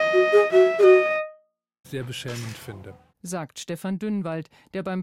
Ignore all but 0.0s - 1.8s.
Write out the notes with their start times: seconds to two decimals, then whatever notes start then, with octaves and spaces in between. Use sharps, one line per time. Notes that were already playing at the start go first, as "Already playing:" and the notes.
Already playing: D#5
0.12 F#4
0.32 G#4
0.52 F#4 E5
0.78 G#4
0.82 F#4 D#5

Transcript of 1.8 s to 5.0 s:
sehr beschämend finde sagt Stefan Dünnwald, der beim